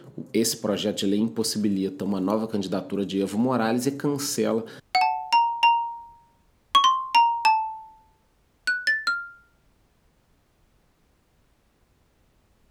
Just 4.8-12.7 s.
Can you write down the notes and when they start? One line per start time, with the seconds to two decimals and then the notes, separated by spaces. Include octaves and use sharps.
4.95 F#5
5.01 A5
5.33 A#5
5.63 A#5
6.75 C#6
6.84 C6
7.15 A#5
7.45 A5
8.67 F#6
8.87 A6
9.07 F6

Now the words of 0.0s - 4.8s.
esse projeto de lei impossibilita uma nova candidatura de Evo Morales e cancela